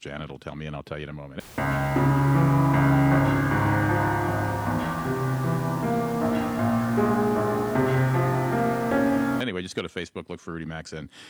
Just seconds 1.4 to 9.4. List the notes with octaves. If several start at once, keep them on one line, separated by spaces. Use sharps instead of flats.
C#2
C#3
E3
C#2
G#1
G#2
F3
G#1
E2
C3
E3
A#3
A#1
A#2
G#3
A#1
C3
F3
A#3
C#4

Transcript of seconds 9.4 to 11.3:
Anyway, just go to Facebook, look for Rudy Max, and